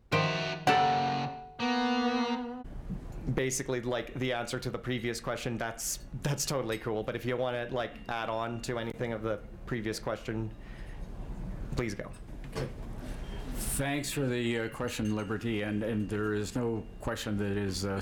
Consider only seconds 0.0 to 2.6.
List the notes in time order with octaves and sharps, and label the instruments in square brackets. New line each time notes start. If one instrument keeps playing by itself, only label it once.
[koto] D#3 F3 G5 [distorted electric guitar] F#4 E5
[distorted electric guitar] C#3 A#3 [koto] G4 A4 [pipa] F#5
[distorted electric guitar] A#3 [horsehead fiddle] B3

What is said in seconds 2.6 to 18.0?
basically like the answer to the previous question that's that's totally cool but if you want to like add on to anything of the previous question please go Thanks for the uh, question, Liberty, and, and there is no question that is uh,